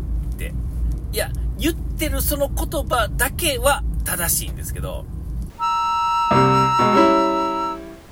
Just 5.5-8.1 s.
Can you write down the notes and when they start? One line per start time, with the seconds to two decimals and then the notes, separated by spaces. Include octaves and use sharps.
5.60 A#5 E6
6.31 C2 C3
6.79 B2 G#3
6.93 G3 C#4 E4